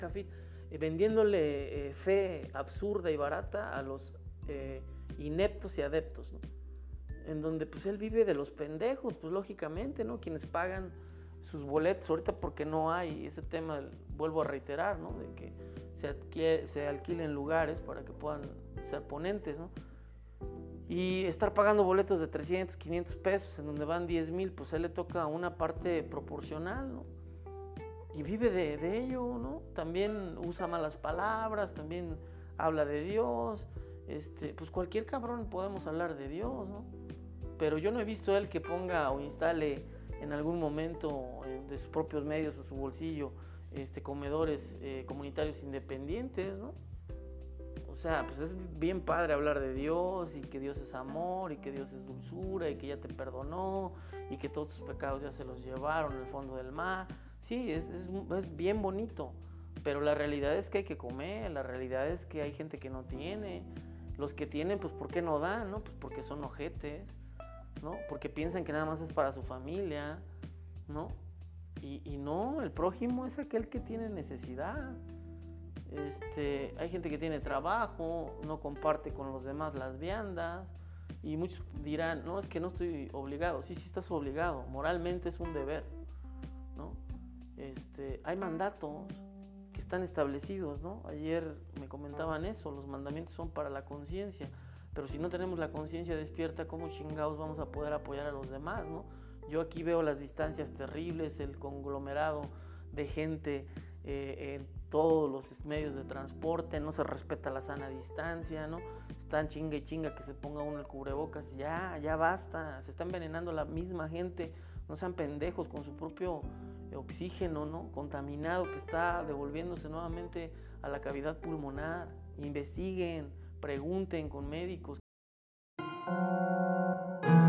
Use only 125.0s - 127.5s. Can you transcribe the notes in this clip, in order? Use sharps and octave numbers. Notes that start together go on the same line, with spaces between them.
F4
F3 F#3
E3 A#3 G#4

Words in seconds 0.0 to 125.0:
Jafit eh, vendiéndole eh, fe absurda y barata a los eh, ineptos y adeptos, ¿no? En donde pues él vive de los pendejos, pues lógicamente, ¿no? Quienes pagan sus boletos, ahorita porque no hay ese tema, vuelvo a reiterar, ¿no? De que se, se alquilen lugares para que puedan ser ponentes, ¿no? Y estar pagando boletos de 300, 500 pesos en donde van 10 mil, pues a él le toca una parte proporcional, ¿no? Y vive de, de, ello, ¿no? También usa malas palabras, también habla de Dios. Este, pues cualquier cabrón podemos hablar de Dios. Pero yo no he visto a él que ponga o instale en algún momento de sus propios medios o su bolsillo este, comedores eh, comunitarios independientes, ¿no? O sea, pues es bien padre hablar de Dios y que Dios es amor y que Dios es dulzura y que ya te perdonó y que todos tus pecados ya se los llevaron al fondo del mar. Sí, es, es, bien bonito, pero la realidad es que hay que comer, la realidad es que hay gente que no tiene. Los que tienen, pues ¿por qué no dan? No? Pues porque son ojetes, ¿no? Porque piensan que nada más es para su familia, ¿no? Y, y no, el prójimo es aquel que tiene necesidad. Este, hay gente que tiene trabajo, no comparte con los demás las viandas y muchos dirán, no, es que no estoy obligado. Sí, sí estás obligado, moralmente es un deber. ¿no? Este, hay mandatos están establecidos. ¿no? Ayer me comentaban eso, los mandamientos son para la conciencia. Pero si no tenemos la conciencia despierta, ¿cómo chingados vamos a poder apoyar a los demás? ¿no? Yo aquí veo las distancias terribles, el conglomerado de gente eh, en todos los medios de transporte, no se respeta la sana distancia, ¿no? Están chinga y chinga que se ponga uno el cubrebocas, ya, ya basta, se está envenenando la misma gente, no sean pendejos con su propio oxígeno, ¿no? Contaminado que está devolviéndose nuevamente a la cavidad pulmonar, investiguen, pregunten con médicos